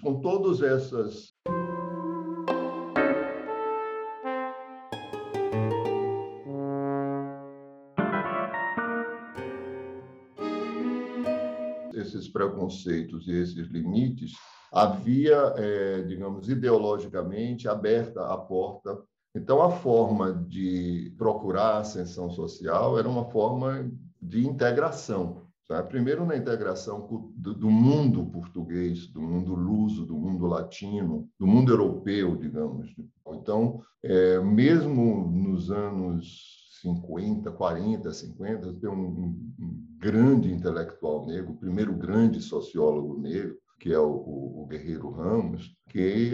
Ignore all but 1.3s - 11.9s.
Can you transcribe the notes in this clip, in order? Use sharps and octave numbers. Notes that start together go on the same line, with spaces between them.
F3 F#3 E4 C5
C4 C5
D3 C4 C#4 D#4 F#4 A4 C#5
A4
C4
G#5
G#4
G4
A2
A#4
G4
C#3
G3 A3 D4 F4
G3 F4 G4 B4 E5
F4 C#5 D5 E5
A#5
A#3 D#4 A#4 D6 F#6
F#2 C3
G3 A#3 D#4 G#4
B3
D#4 D#5